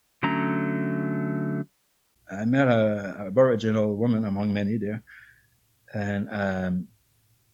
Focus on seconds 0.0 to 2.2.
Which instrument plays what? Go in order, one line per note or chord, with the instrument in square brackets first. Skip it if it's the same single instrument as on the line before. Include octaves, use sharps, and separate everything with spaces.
[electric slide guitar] D3 F#3 A3 C#4 A#5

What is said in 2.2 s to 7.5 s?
I met a, Aboriginal woman among many there, and um,